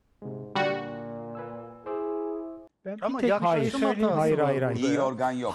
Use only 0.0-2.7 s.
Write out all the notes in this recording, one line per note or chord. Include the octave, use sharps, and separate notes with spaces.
G#2 C3 G#3
A#2 D3 G3 F#4
B4 G#5 E6
E4 G#4 C5 D6 E6